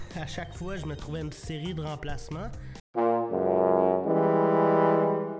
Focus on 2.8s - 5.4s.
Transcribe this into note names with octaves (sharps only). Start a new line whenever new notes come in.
A#2
C#2 F#2
E3 G3 G#3